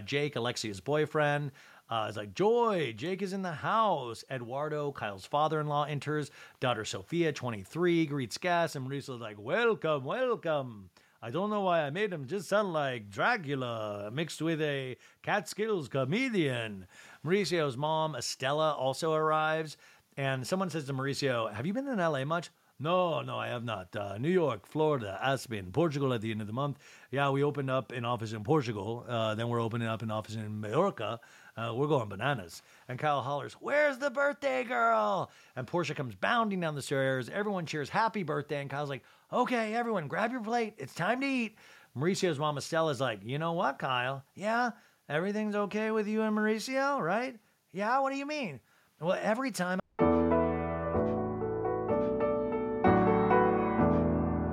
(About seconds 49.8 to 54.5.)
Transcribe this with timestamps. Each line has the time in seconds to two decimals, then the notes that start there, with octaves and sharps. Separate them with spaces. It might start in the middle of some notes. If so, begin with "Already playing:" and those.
49.99 E2 E3 B3 A4 D5
50.31 B4 E5
50.83 D5
50.94 A1 A2 A3 D4 F#4 B4
51.17 F#4
51.41 A4
51.65 F#4 B4
51.88 B1 B2 A3 D4 A4 D5
52.20 A4 D5
52.52 A4
52.84 A1 A2 F#3 D4 F#4
53.07 A4
53.30 F#4 B4
53.78 E1 E2 E3 A3 D4